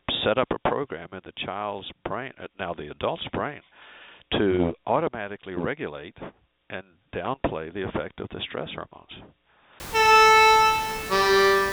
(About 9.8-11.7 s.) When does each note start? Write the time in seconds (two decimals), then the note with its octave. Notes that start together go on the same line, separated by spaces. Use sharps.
9.95 A4
11.11 G3